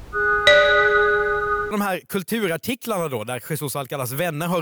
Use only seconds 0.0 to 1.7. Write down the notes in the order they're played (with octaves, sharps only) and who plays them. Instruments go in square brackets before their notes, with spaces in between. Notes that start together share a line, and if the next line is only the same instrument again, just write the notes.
[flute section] G#4 D#6 F#6
[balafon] D5